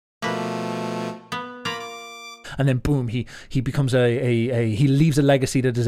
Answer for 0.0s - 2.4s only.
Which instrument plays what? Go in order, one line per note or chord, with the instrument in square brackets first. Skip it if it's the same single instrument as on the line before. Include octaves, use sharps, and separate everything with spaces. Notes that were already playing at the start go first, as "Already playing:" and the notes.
[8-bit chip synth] B2 F3 A3 [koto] A#3 B4
[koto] B3
[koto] A#3 F4 A#5 [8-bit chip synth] B5 D6
[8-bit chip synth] D6